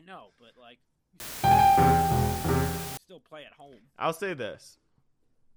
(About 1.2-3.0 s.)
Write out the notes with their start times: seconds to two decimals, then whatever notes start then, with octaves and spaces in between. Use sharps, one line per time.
1.44 E1 G5
1.51 G#5
1.59 G5
1.77 E2 C3
2.11 E1
2.44 E2 C3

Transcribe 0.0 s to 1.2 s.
know, but like, you